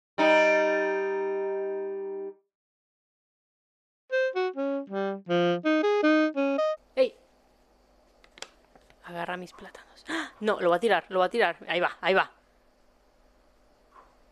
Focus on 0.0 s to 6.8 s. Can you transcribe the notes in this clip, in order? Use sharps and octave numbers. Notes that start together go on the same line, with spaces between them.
G3 D#4
C5
F#4
C#4
G3
F3
D#4
G#4
D#4
C#4
D#5